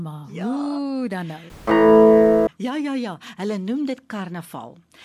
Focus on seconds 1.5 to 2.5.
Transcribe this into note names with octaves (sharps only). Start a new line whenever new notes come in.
A2 E3 A#5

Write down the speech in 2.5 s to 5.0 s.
Ja, ja, ja. Hulle noem dit karnaval.